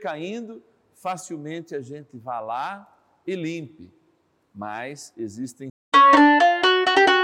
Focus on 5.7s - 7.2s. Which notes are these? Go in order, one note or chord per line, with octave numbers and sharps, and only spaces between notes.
C#4
D#4
D4
F4
F#4
F#4
G4
F#4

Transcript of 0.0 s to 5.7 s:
caindo, facilmente a gente vá lá e limpe. Mas existem